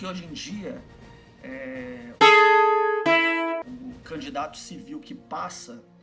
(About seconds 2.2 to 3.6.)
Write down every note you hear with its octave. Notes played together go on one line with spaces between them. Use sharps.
G#4 A4
E4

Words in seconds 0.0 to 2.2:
que hoje em dia é,